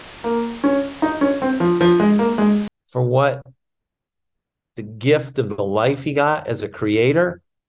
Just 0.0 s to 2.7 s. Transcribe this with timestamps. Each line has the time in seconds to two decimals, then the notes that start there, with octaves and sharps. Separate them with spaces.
0.24 A#3
0.64 C#4
1.02 D#4
1.21 C#4
1.42 C4
1.60 F3
1.81 F3
2.00 G#3
2.19 A#3
2.38 G#3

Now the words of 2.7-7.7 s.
for what the gift of the life he got as a creator.